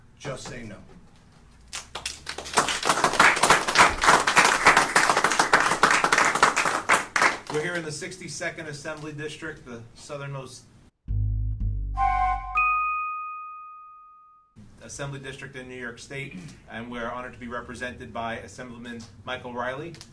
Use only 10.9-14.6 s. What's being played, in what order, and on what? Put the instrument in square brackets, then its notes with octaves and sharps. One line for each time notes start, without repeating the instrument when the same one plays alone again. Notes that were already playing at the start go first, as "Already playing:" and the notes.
[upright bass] G#1
G1
[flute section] F#5 G5 C6
[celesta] D#6 D#7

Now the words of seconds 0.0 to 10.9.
just say no. We're here in the 62nd Assembly District, the southernmost